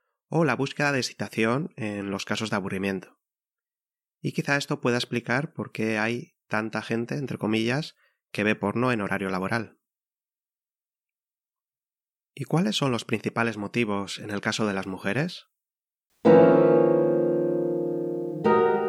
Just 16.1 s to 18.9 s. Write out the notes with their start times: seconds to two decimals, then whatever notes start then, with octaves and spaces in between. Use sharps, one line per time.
16.25 D#3 F3 A#3 C#4 E4 B4
18.44 F#4 G4 A#4 D#5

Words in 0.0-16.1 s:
o la búsqueda de excitación en los casos de aburrimiento y quizá esto pueda explicar por qué hay tanta gente, entre comillas, que ve porno en horario laboral. ¿Y cuáles son los principales motivos en el caso de las mujeres?